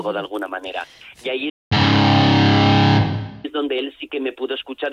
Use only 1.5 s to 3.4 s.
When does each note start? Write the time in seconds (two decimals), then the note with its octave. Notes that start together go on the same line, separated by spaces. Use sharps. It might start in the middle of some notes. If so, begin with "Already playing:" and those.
1.72 G#2 C#3